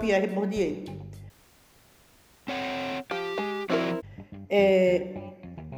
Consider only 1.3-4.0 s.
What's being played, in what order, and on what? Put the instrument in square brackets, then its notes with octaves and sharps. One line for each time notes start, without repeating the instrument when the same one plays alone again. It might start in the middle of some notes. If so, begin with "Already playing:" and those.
[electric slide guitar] C4 C#5 F#5
[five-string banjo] F3 [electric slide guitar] G4
[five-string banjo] G#3
[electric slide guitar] F3 F#4 D5 [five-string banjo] C4 E4 A#4